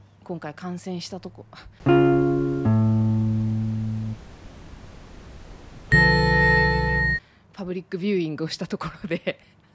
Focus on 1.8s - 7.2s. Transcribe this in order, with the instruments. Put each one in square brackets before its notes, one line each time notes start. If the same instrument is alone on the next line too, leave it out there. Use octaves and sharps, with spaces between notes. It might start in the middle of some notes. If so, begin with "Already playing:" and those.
[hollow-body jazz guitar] C#3 F4
A2
[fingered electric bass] B1 D3 F3 [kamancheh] A4 B4 [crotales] A#6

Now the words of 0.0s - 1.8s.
今回感染したとこ